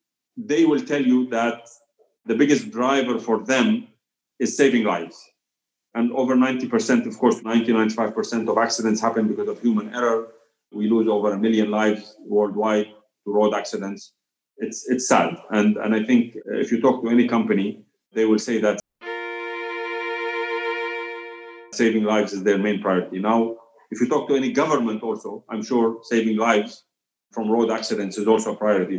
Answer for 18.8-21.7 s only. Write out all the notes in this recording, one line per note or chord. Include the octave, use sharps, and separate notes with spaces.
F4 A#4